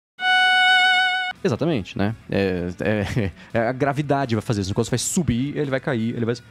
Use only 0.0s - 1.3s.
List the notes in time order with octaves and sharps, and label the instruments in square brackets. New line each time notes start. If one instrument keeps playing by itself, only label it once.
[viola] F#5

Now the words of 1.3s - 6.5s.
Exatamente, né? É, é, é, a gravidade vai fazer isso. O negócio vai subir, ele vai cair, ele vai.